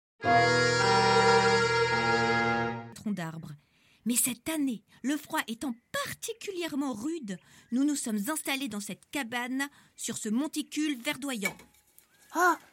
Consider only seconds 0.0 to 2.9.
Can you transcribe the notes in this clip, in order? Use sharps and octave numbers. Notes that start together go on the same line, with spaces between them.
E2 B2 G#4 A#4 F5
G3
A#2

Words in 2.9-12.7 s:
troncs d'arbres. Mais cette année, le froid étant particulièrement rude, nous nous sommes installés dans cette cabane sur ce monticule verdoyant. Ah,